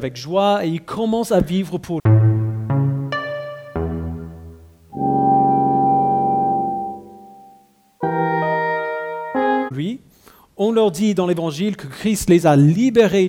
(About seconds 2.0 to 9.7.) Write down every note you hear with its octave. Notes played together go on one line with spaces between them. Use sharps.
A2
C#3
D5
E2
F#1 C#2 G3 G5
E3 G4 A#4 G5
D#5
C4 G#4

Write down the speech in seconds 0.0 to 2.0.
avec joie et ils commencent à vivre pour